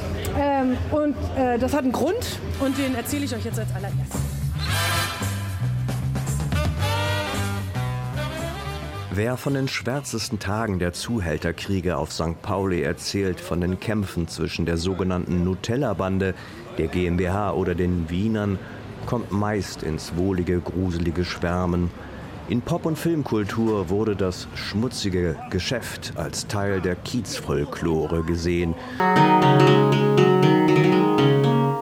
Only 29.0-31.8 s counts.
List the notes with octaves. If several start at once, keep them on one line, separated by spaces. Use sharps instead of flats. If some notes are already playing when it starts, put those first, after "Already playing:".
Already playing: F#3 F#4 G#4
D#3 D#4
C#3 C#4
F#3
G#3
G#3
F#3
D#3
F#3
D#3
F#3
G#3
C#3 C#4
A#3